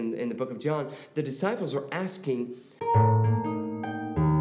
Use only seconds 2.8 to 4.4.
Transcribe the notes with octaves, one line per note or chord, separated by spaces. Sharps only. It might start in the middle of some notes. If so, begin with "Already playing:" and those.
A#4
A2
A#3
D#4
G5
D#2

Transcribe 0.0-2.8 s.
in, in the book of John, the disciples are asking